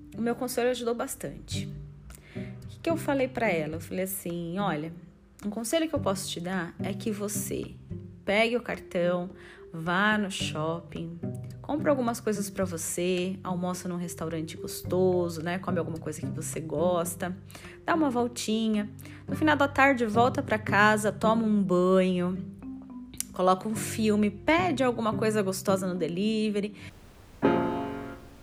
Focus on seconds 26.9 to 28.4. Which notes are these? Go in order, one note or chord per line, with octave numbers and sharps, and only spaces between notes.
F#2 A#2 C#3 F3 G#3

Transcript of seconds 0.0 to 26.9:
o meu conselho ajudou bastante. O que, que eu falei para ela? Eu falei assim: olha, um conselho que eu posso te dar é que você pegue o cartão, vá no shopping, compre algumas coisas para você, almoça num restaurante gostoso, né? Come alguma coisa que você gosta, dá uma voltinha. No final da tarde, volta para casa, toma um banho, coloca um filme, pede alguma coisa gostosa no delivery,